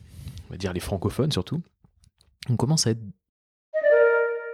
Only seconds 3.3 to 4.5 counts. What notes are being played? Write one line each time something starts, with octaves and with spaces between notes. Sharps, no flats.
D#5
D5
A#4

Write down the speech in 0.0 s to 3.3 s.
on va dire les francophones surtout, on commence à être